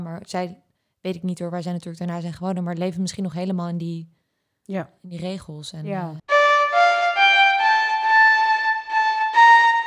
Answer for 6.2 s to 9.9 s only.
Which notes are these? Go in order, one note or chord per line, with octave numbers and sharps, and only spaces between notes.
D5
F5
G5
A5
A5
A5
A#5